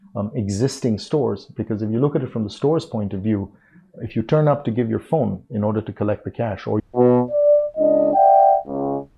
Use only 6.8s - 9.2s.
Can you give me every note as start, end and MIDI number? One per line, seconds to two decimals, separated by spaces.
6.96 7.20 47
7.31 7.63 74
7.77 8.11 37
7.77 8.11 62
7.77 8.11 75
8.14 8.58 74
8.14 8.58 76
8.14 8.58 78
8.14 8.58 79
8.67 8.96 37